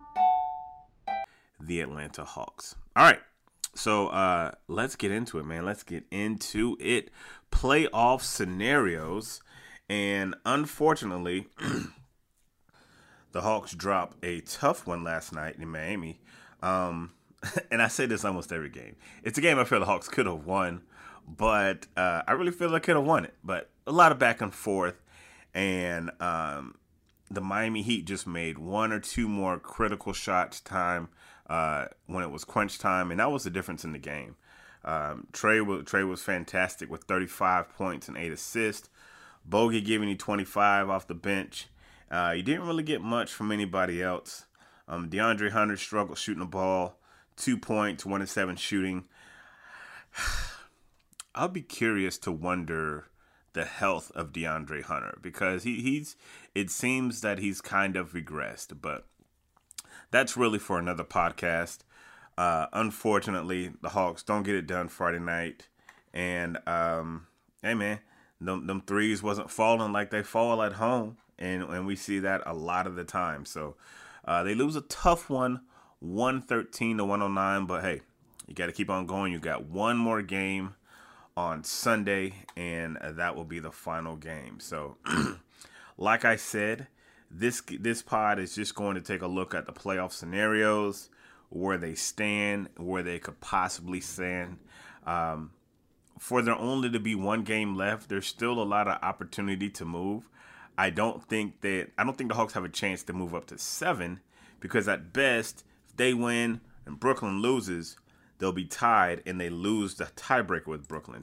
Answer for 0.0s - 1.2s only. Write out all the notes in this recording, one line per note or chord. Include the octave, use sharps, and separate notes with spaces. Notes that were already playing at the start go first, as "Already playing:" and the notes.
Already playing: D4
F#5 A5
E5 G5